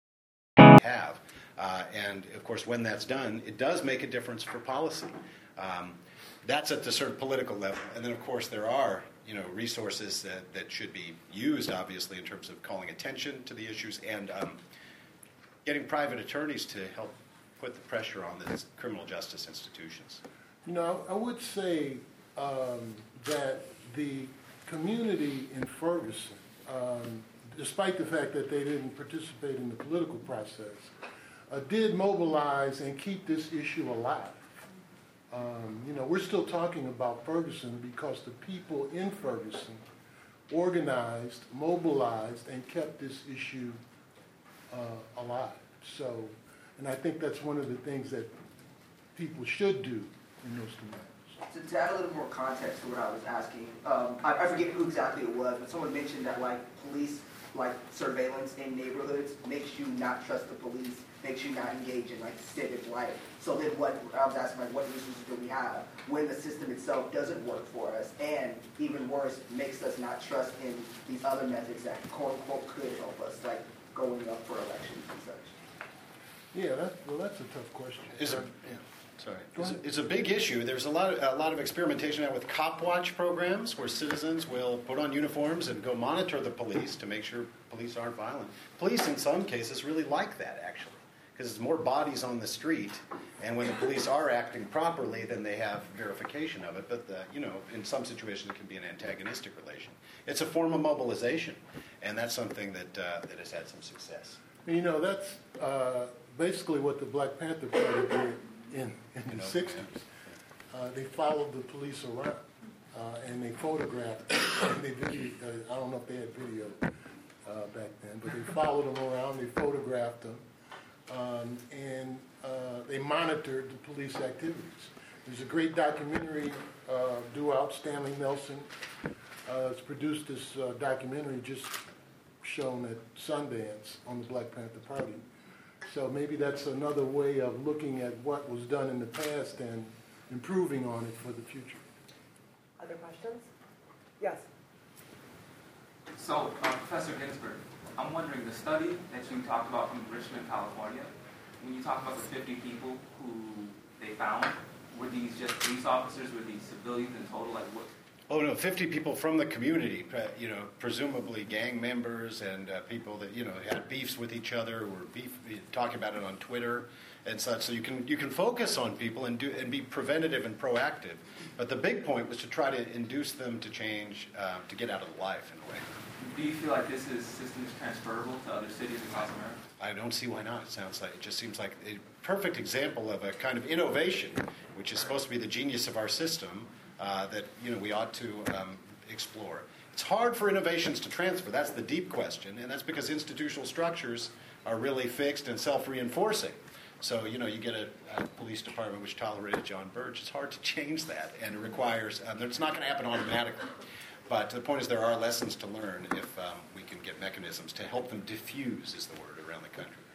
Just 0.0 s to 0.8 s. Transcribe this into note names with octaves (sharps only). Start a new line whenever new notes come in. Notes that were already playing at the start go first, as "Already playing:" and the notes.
C#3 E3 G#3 B3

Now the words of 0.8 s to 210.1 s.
have. Uh, and of course, when that's done, it does make a difference for policy. Um, that's at the sort of political level, and then of course there are you know resources that, that should be used, obviously, in terms of calling attention to the issues and um, getting private attorneys to help put the pressure on the criminal justice institutions. Know, I would say um, that the community in Ferguson, um, despite the fact that they didn't participate in the political process, uh, did mobilize and keep this issue alive. Um, you know, we're still talking about Ferguson because the people in Ferguson organized, mobilized, and kept this issue uh, alive. So, and I think that's one of the things that people should do in those communities. To, to add a little more context to what I was asking, um, I, I forget who exactly it was, but someone mentioned that like police like surveillance in neighborhoods makes you not trust the police, makes you not engage in like civic life. So then what I was asking like what resources do we have when the system itself doesn't work for us and even worse makes us not trust in these other methods that quote unquote could help us, like going up for elections and such. Yeah, that, well, that's a tough question. Is there, yeah. Sorry. It's, it's, a big issue. There's a lot, of, a lot of experimentation now with cop watch programs where citizens will put on uniforms and go monitor the police to make sure police aren't violent. Police, in some cases, really like that, actually, because there's more bodies on the street, and when the police are acting properly, then they have verification of it. But, the, you know, in some situations, it can be an antagonistic relation. It's a form of mobilization, and that's something that, uh, that has had some success. You know, that's uh, basically what the Black Panther Party did in, in the 60s. Uh, they followed the police around uh, and they photographed and they video, uh, I don't know if they had video uh, back then, but they followed them around, they photographed them, um, and uh, they monitored the police activities. There's a great documentary uh, due out, Stanley Nelson. has produced this documentary just shown at Sundance on the Black Panther Party. So maybe that's another way of looking at what was done in the past and improving on it for the future. Other questions? Yes. So, uh, Professor Ginsburg, I'm wondering the study that you talked about from Richmond, California, when you talk about the 50 people who they found, were these just police officers? Were these civilians in total? Like what? Oh no, 50 people from the community, you know, presumably gang members and uh, people that you know had beefs with each other, or beef talking about it on Twitter and such. So you can you can focus on people and do and be preventative and proactive. But the big point was to try to induce them to change, uh, to get out of the life in a way. Do you feel like this is system is transferable to other cities across America? I don't see why not. It sounds like it just seems like a perfect example of a kind of innovation, which is supposed to be the genius of our system uh, that you know we ought to um, explore. It's hard for innovations to transfer. That's the deep question, and that's because institutional structures are really fixed and self-reinforcing. So you know you get a, a police department which tolerated Jon Burge. It's hard to change that, and it requires. Um, it's not going to happen automatically. But the point is, there are lessons to learn if um, we can get mechanisms to help them diffuse, is the word, around the country.